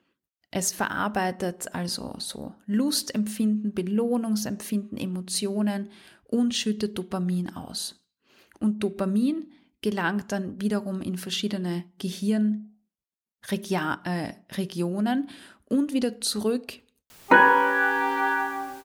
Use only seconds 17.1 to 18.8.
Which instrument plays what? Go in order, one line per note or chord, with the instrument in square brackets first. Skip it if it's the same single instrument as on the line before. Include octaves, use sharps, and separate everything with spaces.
[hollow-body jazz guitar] C#4 [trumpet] G4 [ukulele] B4 [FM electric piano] A#5 F#6 G#6